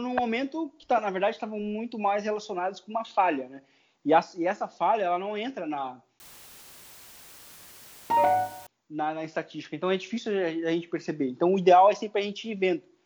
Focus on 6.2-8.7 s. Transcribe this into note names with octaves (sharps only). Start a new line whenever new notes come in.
A#5
D5
F#5